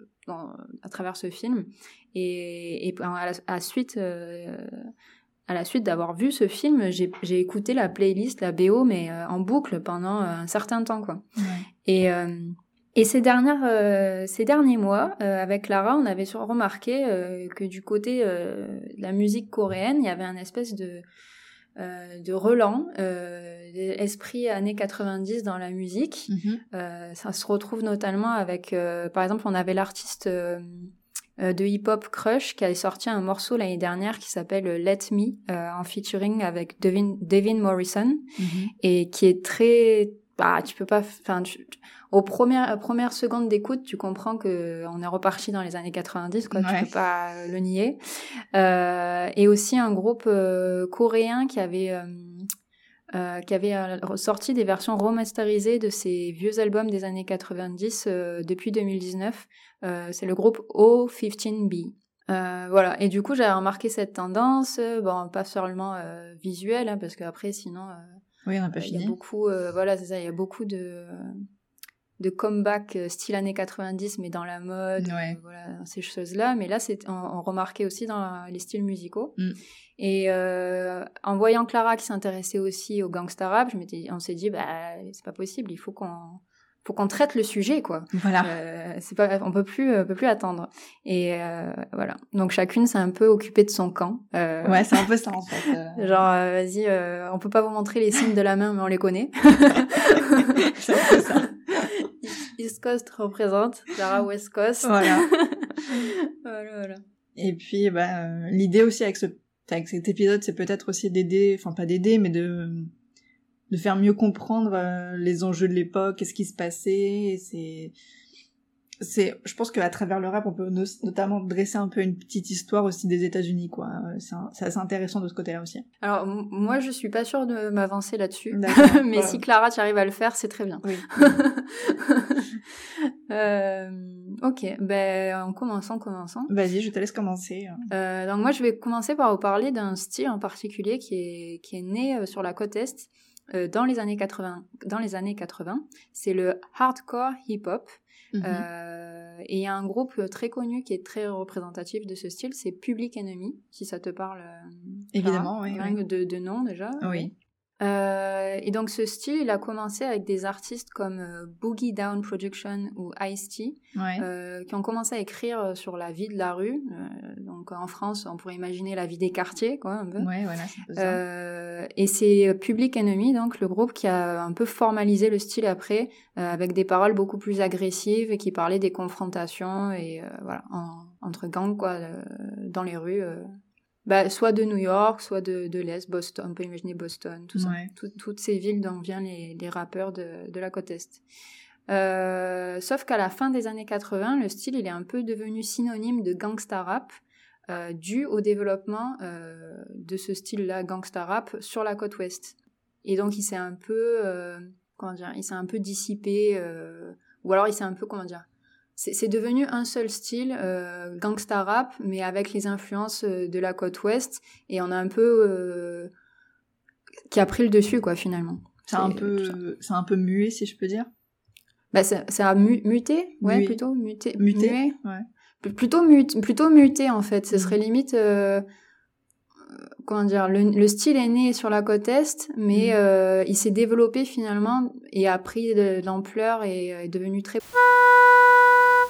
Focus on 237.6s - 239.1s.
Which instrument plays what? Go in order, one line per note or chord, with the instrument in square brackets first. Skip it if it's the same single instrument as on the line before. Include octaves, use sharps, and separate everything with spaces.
[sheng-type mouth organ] B4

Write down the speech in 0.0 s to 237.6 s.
dans- à travers ce film et, et à la à suite euh, à la suite d'avoir vu ce film, j'ai écouté la playlist, la BO, mais en boucle pendant un certain temps, quoi. Et et ces dernières, ces derniers mois, avec Lara, on avait remarqué que du côté de la musique coréenne, il y avait un espèce de euh, de Roland, euh, esprit années 90 dans la musique. Mhm. Euh, ça se retrouve notamment avec, euh, par exemple, on avait l'artiste euh, de hip-hop Crush qui a sorti un morceau l'année dernière qui s'appelle Let Me en featuring avec Devin, Devin Morrison mhm. et qui est très bah tu peux pas enfin aux premières premières secondes d'écoute tu comprends que on est reparti dans les années 90 quoi tu peux pas le nier. Euh, et aussi un groupe euh, coréen qui avait euh, euh qui avait euh, sorti des versions remasterisées de ses vieux albums des années 90 depuis 2019 c'est le groupe O15B voilà. Et du coup j'ai remarqué cette tendance bon pas seulement visuelle hein, parce qu'après sinon oui, on n'a pas fini. Il y a beaucoup, euh, voilà, c'est ça, il y a beaucoup de, de comeback euh, style années 90, mais dans la mode, euh, voilà, ces choses-là. Mais là, c'est, on, remarquait aussi dans les styles musicaux. Mm. Et en voyant Clara qui s'intéressait aussi au gangsta rap, je m'étais, on s'est dit, bah, c'est pas possible, il faut qu'on faut qu'on traite le sujet quoi. Voilà. Euh, c'est pas on peut plus euh, peut plus attendre. Et euh, voilà. Donc chacune s'est un peu occupée de son camp. Euh, ouais, c'est un peu ça en fait. Genre vas-y, on peut pas vous montrer les signes de la main mais on les connaît. c'est un peu ça. East Coast représente, Clara West Coast. Voilà. voilà, voilà. Et puis bah l'idée aussi avec ce avec cet épisode, c'est peut-être aussi d'aider, enfin pas d'aider, mais de de faire mieux comprendre euh, les enjeux de l'époque, qu'est-ce qui se passait. C'est, c'est, je pense qu'à travers le rap, on peut notamment dresser un peu une petite histoire aussi des États-Unis, quoi. C'est assez intéressant de ce côté-là aussi. Alors moi, je suis pas sûre de m'avancer là-dessus, mais si Clara, tu arrives à le faire, c'est très bien. Oui. euh, ok, ben en commençant, commençant. Vas-y, je te laisse commencer. Euh, donc moi, je vais commencer par vous parler d'un style en particulier qui est qui est né euh, sur la côte est euh, dans les années 80. Dans les années 80, c'est le hardcore hip-hop. Mhm. Euh, et il y a un groupe très connu qui est très représentatif de ce style, c'est Public Enemy, si ça te parle. Euh, Évidemment, oui, De, de nom déjà. Oui. Euh, et donc ce style, il a commencé avec des artistes comme euh, Boogie Down Production ou Ice-T, euh, qui ont commencé à écrire euh, sur la vie de la rue. Euh, donc en France, on pourrait imaginer la vie des quartiers, quoi, un peu. Ouais, voilà, et c'est Public Enemy, donc le groupe qui a un peu formalisé le style après, avec des paroles beaucoup plus agressives et qui parlaient des confrontations et voilà entre gangs, quoi, dans les rues bah, soit de New York, soit de, de l'Est, Boston, on peut imaginer Boston, tout ça. toutes ces villes dont viennent les, les rappeurs de, de la côte Est. Euh, sauf qu'à la fin des années 80, le style il est un peu devenu synonyme de gangsta rap, euh, dû au développement euh, de ce style-là, gangsta rap, sur la côte ouest. Et donc il s'est un peu, euh, comment dire, il s'est un peu dissipé, euh, ou alors il s'est un peu, comment dire, c'est devenu un seul style, euh, gangsta rap, mais avec les influences euh, de la côte ouest, et on a un peu euh, qui a pris le dessus quoi finalement. C'est un peu, c'est un peu muet si je peux dire. Bah ça, a muté, ouais plutôt muté, muté, ouais. Plutôt muté, plutôt muté en fait. Ce serait limite euh, comment dire, le, style est né sur la côte est, mais mm. euh, il s'est développé finalement et a pris de, l'ampleur et euh, est devenu très